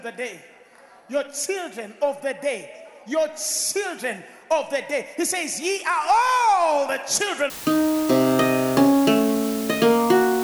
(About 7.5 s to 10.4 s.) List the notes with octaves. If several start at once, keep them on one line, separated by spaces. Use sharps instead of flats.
D#4
C3
D#5
C#4
A3
D#5
A#3
F#4